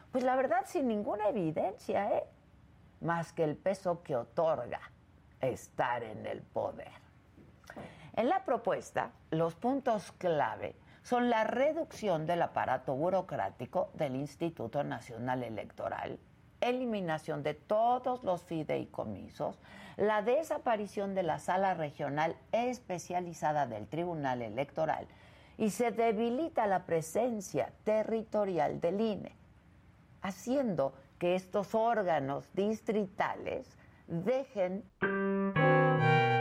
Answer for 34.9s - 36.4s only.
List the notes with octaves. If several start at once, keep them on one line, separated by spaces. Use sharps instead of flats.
G3 G4 G6
D#3 C4 D4 F#4 B4 C#5
B2 A#4 G5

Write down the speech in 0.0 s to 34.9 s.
pues la verdad sin ninguna evidencia, ¿eh? más que el peso que otorga estar en el poder. En la propuesta, los puntos clave son la reducción del aparato burocrático del Instituto Nacional Electoral, eliminación de todos los fideicomisos, la desaparición de la sala regional especializada del Tribunal Electoral y se debilita la presencia territorial del INE, haciendo que estos órganos distritales dejen